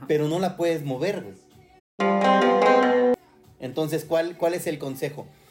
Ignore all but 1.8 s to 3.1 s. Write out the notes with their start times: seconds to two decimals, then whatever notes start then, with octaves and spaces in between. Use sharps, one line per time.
2.00 F3 G3
2.21 G#3 C4
2.41 F3 B3
2.62 G#3 C4
2.83 B2 B3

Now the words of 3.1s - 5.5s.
Entonces, ¿cuál, ¿cuál es el consejo?